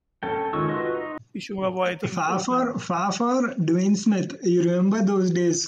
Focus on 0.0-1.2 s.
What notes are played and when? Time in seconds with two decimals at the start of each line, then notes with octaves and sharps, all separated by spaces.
0.23 C#4 A4 G5
0.53 D#3 G#3 F4 C#6 E6
0.69 F4 F#4 B4 D#5 C6
0.94 D#4